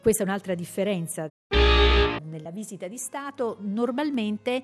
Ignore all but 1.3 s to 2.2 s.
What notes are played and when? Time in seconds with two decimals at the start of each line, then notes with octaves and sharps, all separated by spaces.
1.54 B1 A#2 D4 G4 G#4 D#5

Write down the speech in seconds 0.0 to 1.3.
questa è un'altra differenza